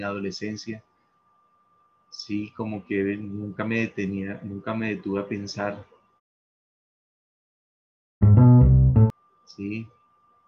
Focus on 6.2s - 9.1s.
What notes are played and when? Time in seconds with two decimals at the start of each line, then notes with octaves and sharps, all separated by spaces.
8.22 G#2
8.37 B2
8.61 C2
8.96 A2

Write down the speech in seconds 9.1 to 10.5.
sí,